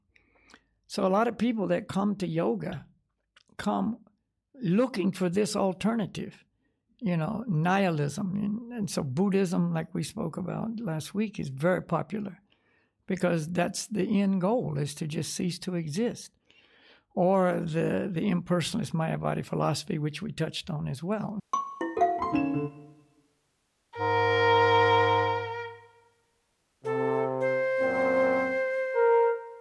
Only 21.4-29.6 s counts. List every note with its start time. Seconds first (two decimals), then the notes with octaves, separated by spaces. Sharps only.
21.53 C#6
21.81 E4
21.97 F#4 A4 F5
22.18 B5 C6
22.32 D#3 C#4 E7
22.54 D3
23.98 G#2 A#4
26.85 C3 A4
27.41 C5
27.79 F#2 A#2 C4
28.94 A#4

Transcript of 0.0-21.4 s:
So a lot of people that come to yoga come looking for this alternative, you know, nihilism. And, and so Buddhism, like we spoke about last week, is very popular because that's the end goal is to just cease to exist or the the impersonalist Mayavadi philosophy, which we touched on as well.